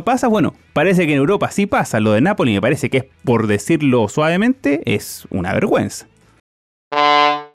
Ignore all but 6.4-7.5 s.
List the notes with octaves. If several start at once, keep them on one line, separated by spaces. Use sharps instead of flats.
D3